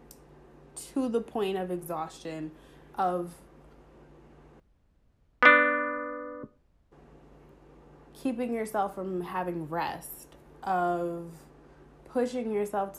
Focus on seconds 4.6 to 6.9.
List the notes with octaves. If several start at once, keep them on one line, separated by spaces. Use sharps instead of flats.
B3 D4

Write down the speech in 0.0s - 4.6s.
to the point of exhaustion, of